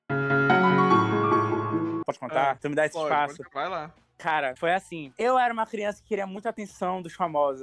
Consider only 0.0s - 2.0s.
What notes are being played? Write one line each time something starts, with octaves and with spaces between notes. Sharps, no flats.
C#3
C#3
F#3 F#5
B5
C#3
C#6
A2 C#6
G#3
D6
A2 C#6
A2
E3